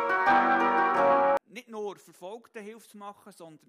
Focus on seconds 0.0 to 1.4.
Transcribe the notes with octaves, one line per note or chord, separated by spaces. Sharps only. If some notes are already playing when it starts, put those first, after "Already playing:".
Already playing: A#3 E4 A#4 C#5
F#4
G3 B3 E4 G4
A#4
F#4
F#3 A#3 C#4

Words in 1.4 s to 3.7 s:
nicht nur verfolgte Hilfe zu machen, sondern